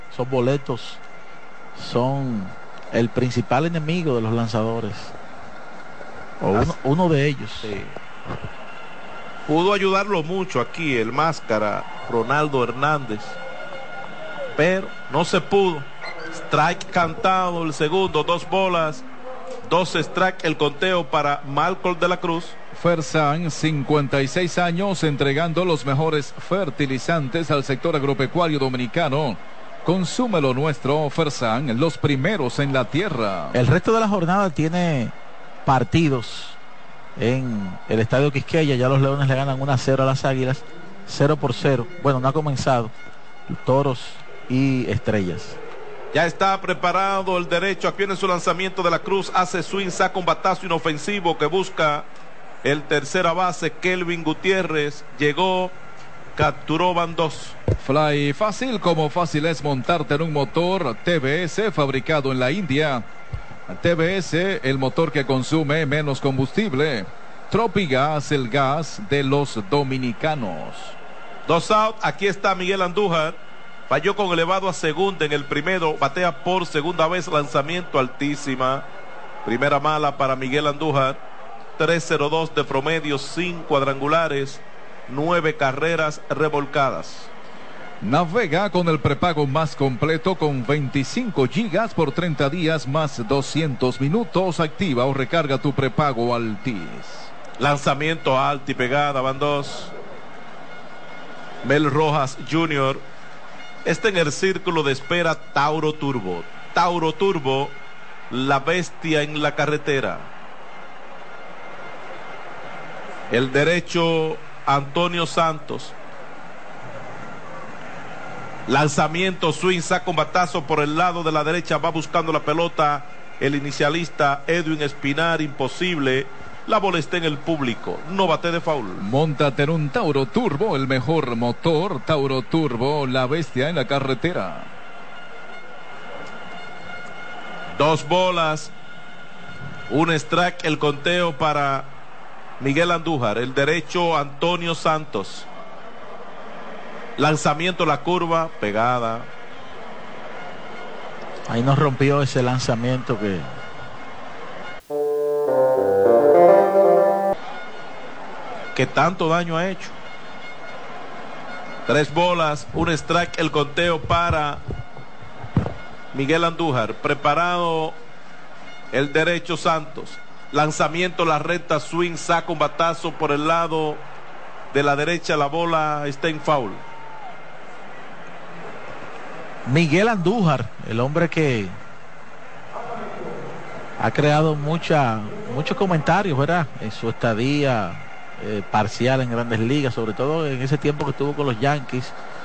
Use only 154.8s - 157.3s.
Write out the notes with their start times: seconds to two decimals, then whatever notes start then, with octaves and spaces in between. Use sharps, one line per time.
154.90 D3
155.47 C3
155.76 G2
156.05 A#2
156.19 D3
156.34 F3
156.48 G3
156.74 G3
156.84 F3
156.96 G3